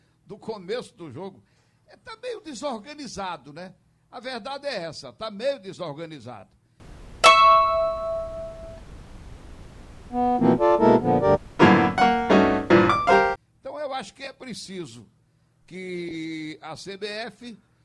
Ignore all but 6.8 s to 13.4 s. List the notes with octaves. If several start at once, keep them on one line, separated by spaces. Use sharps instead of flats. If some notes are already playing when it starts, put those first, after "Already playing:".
E5 C#6
B3
B2 E3 F3 A#3 C4
F4 A4 D5
B2 G#3 A#3 E4 A4 A#4
A#2 D3 F3 B3
D2 G2 D3 G4 A#4 D5
F#2 A2 D3 F3 A#3 B3
A#3 F#5
G2 A3 C#4 D#4 F#4
G2 A#2 E3 F3
D6
G4 A#4 C5 F5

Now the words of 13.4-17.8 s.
Então eu acho que é preciso que a CBF